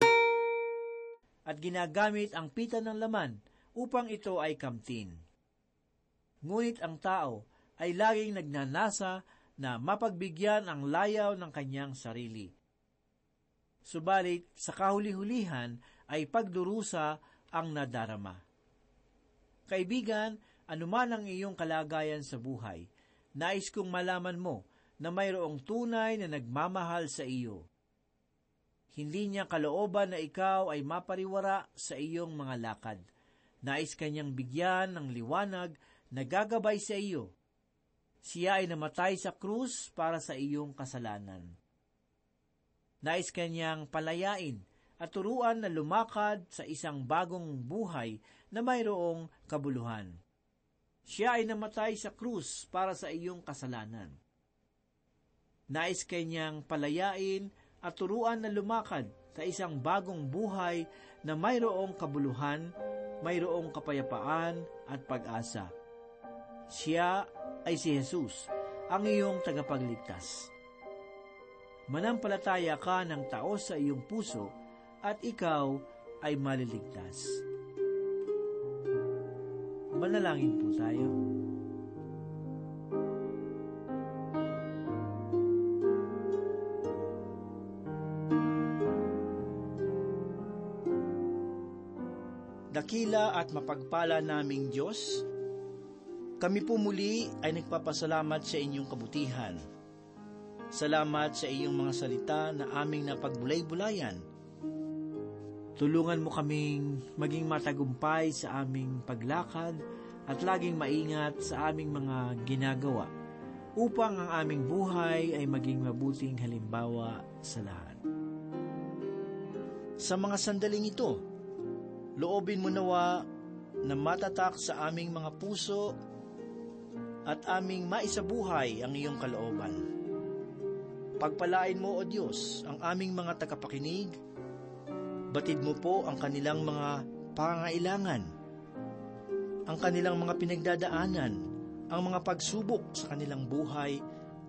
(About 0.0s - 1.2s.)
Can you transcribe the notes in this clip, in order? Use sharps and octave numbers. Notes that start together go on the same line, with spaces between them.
A#4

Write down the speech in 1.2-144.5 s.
at ginagamit ang pita ng laman upang ito ay kamtin. Ngunit ang tao ay laging nagnanasa na mapagbigyan ang layaw ng kanyang sarili. Subalit sa kahuli-hulihan ay pagdurusa ang nadarama. Kaibigan, anuman ang iyong kalagayan sa buhay, nais kong malaman mo na mayroong tunay na nagmamahal sa iyo. Hindi niya kalooban na ikaw ay mapariwara sa iyong mga lakad. Nais kanyang bigyan ng liwanag na gagabay sa iyo. Siya ay namatay sa krus para sa iyong kasalanan. Nais kanyang palayain at turuan na lumakad sa isang bagong buhay na mayroong kabuluhan. Siya ay namatay sa krus para sa iyong kasalanan. Nais kanyang palayain at turuan na lumakad sa isang bagong buhay na mayroong kabuluhan, mayroong kapayapaan at pag-asa. Siya ay si Jesus, ang iyong tagapagligtas. Manampalataya ka ng tao sa iyong puso at ikaw ay maliligtas. Manalangin po tayo. Dakila at mapagpala naming Diyos, kami po muli ay nagpapasalamat sa inyong kabutihan. Salamat sa iyong mga salita na aming napagbulay-bulayan Tulungan mo kaming maging matagumpay sa aming paglakad at laging maingat sa aming mga ginagawa upang ang aming buhay ay maging mabuting halimbawa sa lahat. Sa mga sandaling ito, loobin mo nawa na matatak sa aming mga puso at aming maisabuhay ang iyong kalooban. Pagpalain mo, O Diyos, ang aming mga tagapakinig Batid mo po ang kanilang mga pangailangan, ang kanilang mga pinagdadaanan, ang mga pagsubok sa kanilang buhay,